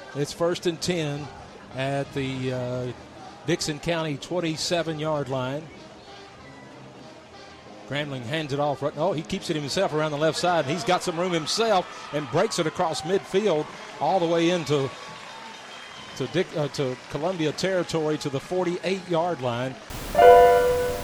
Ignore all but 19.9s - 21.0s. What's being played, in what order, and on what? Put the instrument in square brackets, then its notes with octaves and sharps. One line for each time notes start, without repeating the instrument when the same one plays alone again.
[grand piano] D5
F5
B4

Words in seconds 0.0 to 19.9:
It's first and 10 at the uh, Dickson County 27 yard line. Grambling hands it off. Right, oh, he keeps it himself around the left side. He's got some room himself and breaks it across midfield all the way into to, Dick, uh, to Columbia territory to the 48 yard line.